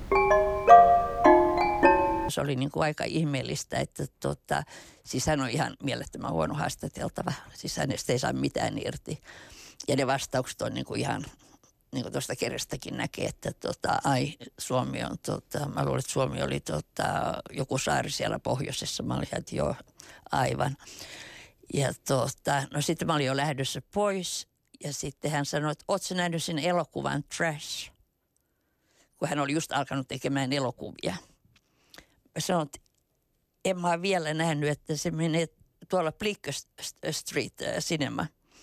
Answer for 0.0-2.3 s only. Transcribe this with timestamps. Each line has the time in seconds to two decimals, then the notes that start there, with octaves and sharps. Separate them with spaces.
0.12 G4 G#5
0.31 D#5 C6
0.68 A#4 C#5 F5 D6
1.24 D#4 F4 D#5 F#5 G5 C6
1.58 F#5 G#5
1.83 E4 F#4 C#5 A5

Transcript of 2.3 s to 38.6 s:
Se oli niin kuin aika ihmeellistä, että tota, siis hän on ihan mielettömän huono haastateltava. Siis hänestä ei saa mitään irti. Ja ne vastaukset on niin kuin ihan, niin kuin tuosta kirjastakin näkee, että tota, ai Suomi on, tota, mä luulen, että Suomi oli tota, joku saari siellä pohjoisessa. Mä olin, että joo, aivan. Ja tota, no sitten mä olin jo lähdössä pois ja sitten hän sanoi, että ootko nähnyt sen elokuvan Trash? kun hän oli just alkanut tekemään elokuvia. Mä sanoin, että en mä vielä nähnyt, että se menee tuolla Bleecker Street Cinema.